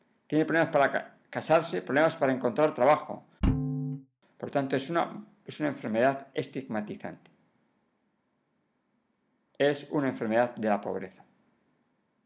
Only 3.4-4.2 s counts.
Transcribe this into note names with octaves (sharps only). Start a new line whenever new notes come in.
D3 C4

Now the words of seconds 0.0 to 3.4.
tienen problemas para casarse, problemas para encontrar trabajo.